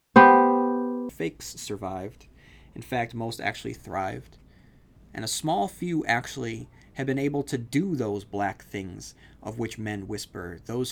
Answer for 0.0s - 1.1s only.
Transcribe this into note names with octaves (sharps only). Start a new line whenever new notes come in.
B3 G4 C5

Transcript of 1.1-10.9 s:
fakes survived. In fact, most actually thrived. And a small few actually had been able to do those black things of which men whisper. Those